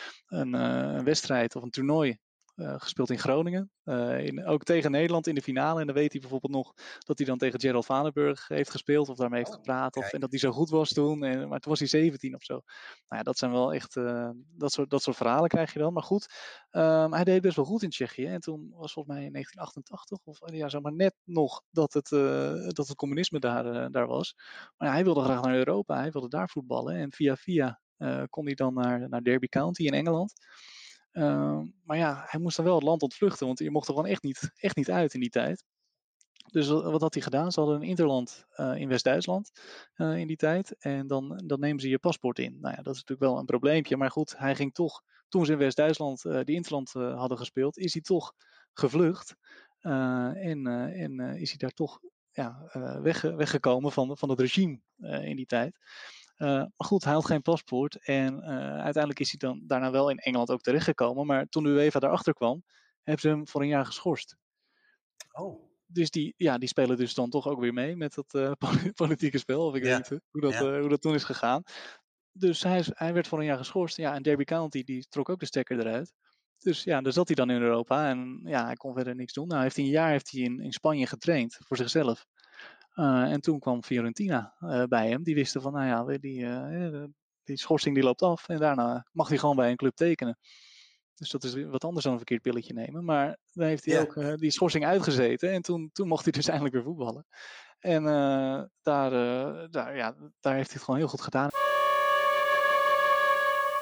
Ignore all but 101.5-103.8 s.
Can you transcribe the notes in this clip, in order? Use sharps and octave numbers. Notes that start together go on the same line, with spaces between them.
C#5 D5